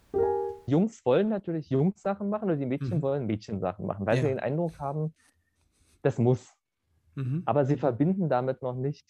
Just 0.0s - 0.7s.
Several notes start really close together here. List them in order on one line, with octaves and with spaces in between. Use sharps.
G4 A#4 G#5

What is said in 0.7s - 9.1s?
Jungs wollen natürlich Jungs-Sachen machen und die Mädchen mhm. wollen Mädchensachen machen, weil ja. sie den Eindruck haben, das muss. Mhm. Aber sie verbinden damit noch nicht